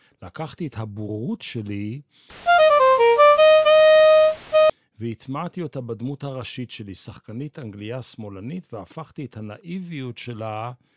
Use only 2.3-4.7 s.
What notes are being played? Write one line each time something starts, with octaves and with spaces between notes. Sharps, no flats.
F5
D#5
D5
C5
A#4
D5
D#5
D#5
D#5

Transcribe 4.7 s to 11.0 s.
והטמעתי אותה בדמות הראשית שלי, שחקנית אנגליה שמאלנית, והפכתי את הנאיביות שלה